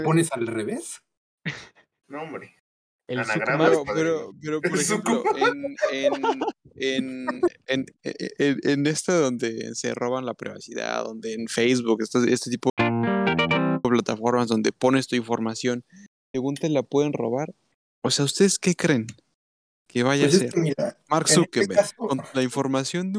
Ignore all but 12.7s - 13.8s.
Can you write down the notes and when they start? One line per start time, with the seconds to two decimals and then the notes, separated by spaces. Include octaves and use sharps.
12.79 A#2 D4 F4
13.03 G3 A#3
13.27 E2 G4 A#4
13.39 A#4 D5
13.51 E3 G3 C4 A#4 D5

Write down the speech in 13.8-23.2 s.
de plataformas donde pones tu información, según te la pueden robar. O sea, ¿ustedes qué creen? Que vaya Pues a es ser mira, Mark este Zuckerberg caso- con la información de